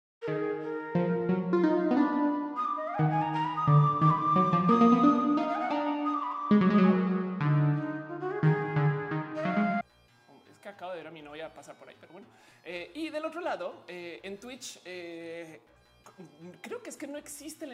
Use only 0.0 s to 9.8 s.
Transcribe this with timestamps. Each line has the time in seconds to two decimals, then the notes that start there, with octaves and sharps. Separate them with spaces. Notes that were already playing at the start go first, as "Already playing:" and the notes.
0.22 A#4
0.28 D#3 G#4
0.62 A#4
0.95 F3
1.29 F#3
1.53 F4
1.64 D#4
1.75 F5
1.86 D#5
1.91 B3
1.97 D4 B5
2.57 D#6
2.65 D6
2.77 D#5
2.88 F5
2.95 G#5
2.99 D#3 F#5
3.11 G#5
3.22 A#5
3.33 A#5
3.45 B5
3.56 D#6
3.67 D3 D6
4.01 D#3 D6
4.10 B5
4.20 D6
4.36 F#3
4.53 F3
4.69 A#3 D#6
4.81 A#3
4.92 B3
5.03 D4
5.37 D#4 F5
5.48 F5
5.55 G#5
5.60 F#5
5.70 D4 A#5
6.05 D#6
6.14 D6
6.23 B5
6.32 D6
6.51 G#3
6.61 F#3
6.70 G#3 D#6
6.78 F#3
6.84 G#5
6.91 B4
6.96 A#4
7.07 F#4
7.40 D3 D#4
7.75 D#4
8.09 F4
8.20 F#4
8.31 G#4
8.43 D#3 G#4
8.76 D3
9.11 D#3
9.36 D#5
9.44 F#3 F5
9.56 G#3